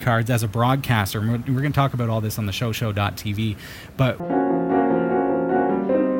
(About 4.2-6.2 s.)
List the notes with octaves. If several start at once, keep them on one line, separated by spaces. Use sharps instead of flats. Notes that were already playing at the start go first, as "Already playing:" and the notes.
Already playing: F3
A#3 C#4 F#4
F3
A#3 C#4 F#4
F3
A#3 C#4 F#4
F3
A#3 C#4 F#4
G3
C4 D#4